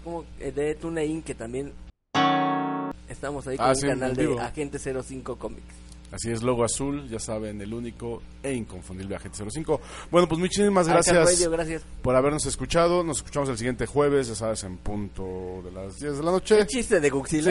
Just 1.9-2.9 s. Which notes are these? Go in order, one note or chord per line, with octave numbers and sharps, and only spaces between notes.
D#3 F#3 A3 C#4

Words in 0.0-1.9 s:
como eh, de TuneIn, que también